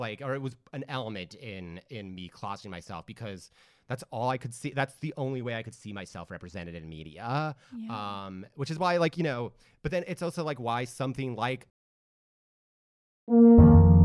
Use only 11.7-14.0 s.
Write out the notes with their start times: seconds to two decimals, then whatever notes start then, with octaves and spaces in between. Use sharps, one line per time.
13.29 A#3
13.58 F2 D#3 F3